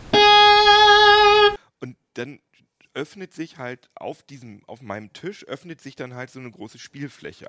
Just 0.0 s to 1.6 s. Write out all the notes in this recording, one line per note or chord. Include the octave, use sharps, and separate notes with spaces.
G#4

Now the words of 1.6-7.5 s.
und dann öffnet sich halt auf diesem, auf meinem Tisch, öffnet sich dann halt so eine große Spielfläche.